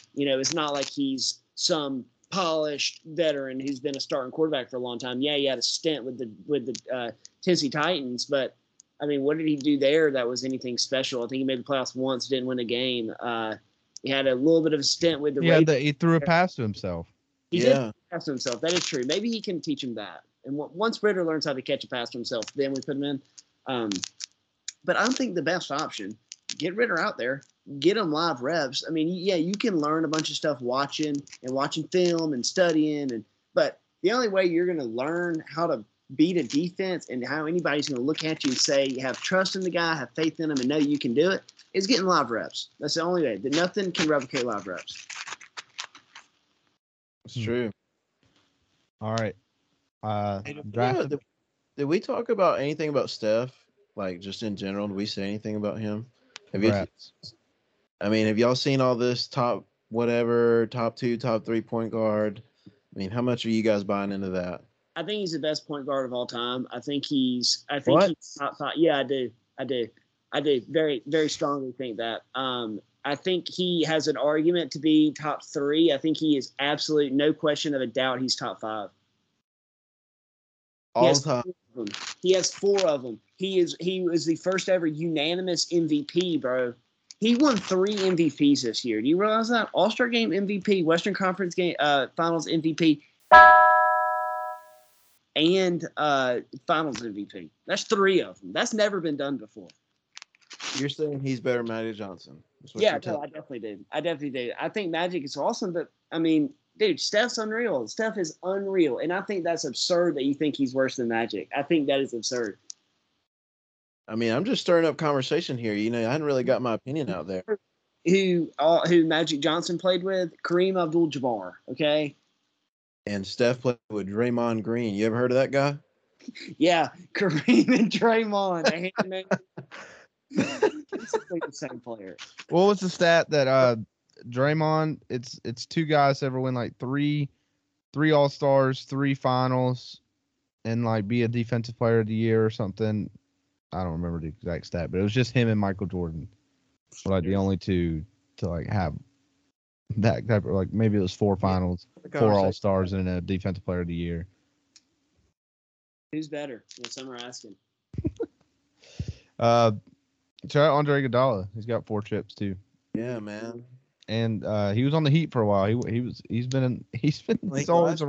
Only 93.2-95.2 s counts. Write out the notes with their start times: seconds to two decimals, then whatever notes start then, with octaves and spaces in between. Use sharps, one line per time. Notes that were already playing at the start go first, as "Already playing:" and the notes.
93.31 D#5 F#5 B5 E6 G#6